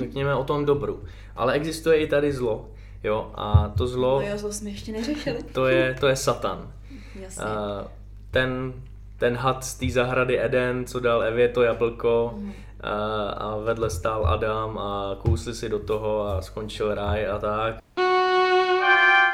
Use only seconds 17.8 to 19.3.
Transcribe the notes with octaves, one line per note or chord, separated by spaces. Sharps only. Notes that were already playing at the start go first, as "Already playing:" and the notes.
F#4
F4 D5 G5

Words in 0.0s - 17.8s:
Řekněme o tom dobru. Ale existuje i tady zlo. Jo, a to zlo... No jo, zlo jsme ještě neřešili. To je, to je Satan. Jasně. Uh, ten, ten had z té zahrady Eden, co dal Evě to jablko mm. a, a vedle stál Adam a kousli si do toho a skončil ráj a tak